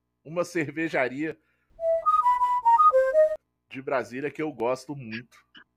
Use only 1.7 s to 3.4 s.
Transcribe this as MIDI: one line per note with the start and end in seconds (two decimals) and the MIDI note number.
1.79 2.04 76
2.04 2.19 87
2.22 2.34 83
2.40 2.57 83
2.63 2.76 82
2.77 2.90 87
2.92 3.10 72
3.13 3.31 75